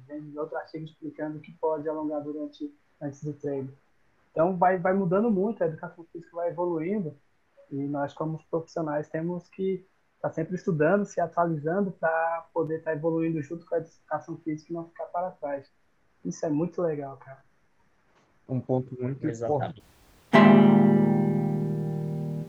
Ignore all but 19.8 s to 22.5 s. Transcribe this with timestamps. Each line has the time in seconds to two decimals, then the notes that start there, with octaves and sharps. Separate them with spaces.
20.33 D#2 A#2 G3 G#3 E5 C6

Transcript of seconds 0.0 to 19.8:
Vem outro artigo explicando que pode alongar durante antes do treino. Então vai, vai mudando muito, a educação física vai evoluindo e nós como profissionais temos que está sempre estudando, se atualizando para poder estar tá evoluindo junto com a educação física e não ficar para trás. Isso é muito legal, cara. Um ponto muito Exatamente.